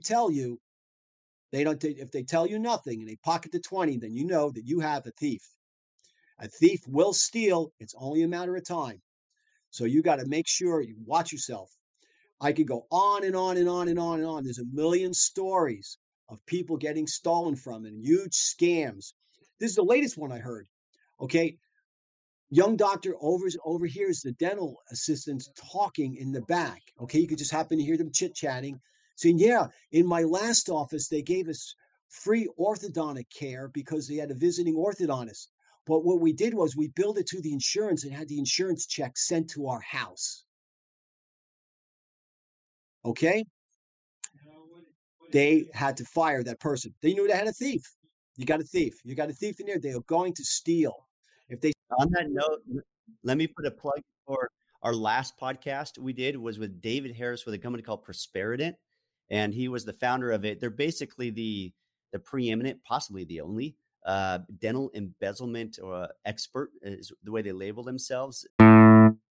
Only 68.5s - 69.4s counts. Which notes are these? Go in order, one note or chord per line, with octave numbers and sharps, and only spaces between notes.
A2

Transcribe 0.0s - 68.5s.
tell you They don't. If they tell you nothing and they pocket the twenty, then you know that you have a thief. A thief will steal. It's only a matter of time. So you got to make sure you watch yourself. I could go on and on and on and on and on. There's a million stories of people getting stolen from and huge scams. This is the latest one I heard. Okay. Young doctor over, overhears the dental assistants talking in the back. Okay. You could just happen to hear them chit chatting, saying, Yeah, in my last office, they gave us free orthodontic care because they had a visiting orthodontist. But what we did was we billed it to the insurance and had the insurance check sent to our house. Okay? They had to fire that person. They knew they had a thief. You got a thief. You got a thief in there. They are going to steal. If they on that note, let me put a plug for our last podcast we did was with David Harris with a company called Prosperident, and he was the founder of it. They're basically the the preeminent, possibly the only uh, dental embezzlement or expert is the way they label themselves